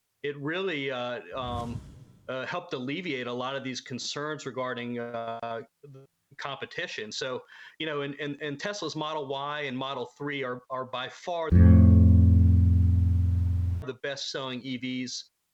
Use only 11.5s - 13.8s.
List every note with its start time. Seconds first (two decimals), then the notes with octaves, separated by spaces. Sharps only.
11.52 F2 A2